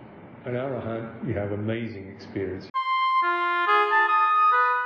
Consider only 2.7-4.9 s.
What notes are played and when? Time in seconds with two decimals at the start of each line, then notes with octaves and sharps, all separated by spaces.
2.75 C6
3.23 F4
3.67 G#4
3.91 A5
4.08 D#6
4.52 B4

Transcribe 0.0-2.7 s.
an arahant, you have amazing experiences.